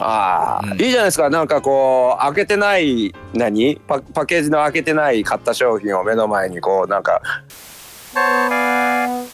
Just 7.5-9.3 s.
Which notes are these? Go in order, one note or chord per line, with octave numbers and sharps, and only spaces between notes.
B3 C5 C#5 A5
D5 F5 G#5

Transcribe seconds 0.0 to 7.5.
ああ、うん。いいじゃないですか。なんかこう開けてない何？パパッケージの開けてない買った商品を目の前にこうなんか